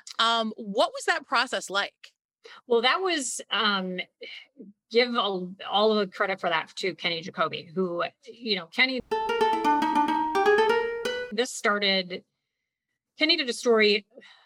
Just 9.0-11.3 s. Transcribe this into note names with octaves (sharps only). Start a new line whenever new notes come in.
A4
A#4
A4
E4
D4
D#4
D4
D#4
G4
G#4
A4
A#4
B4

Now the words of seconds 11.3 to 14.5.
This started. Kenny did a story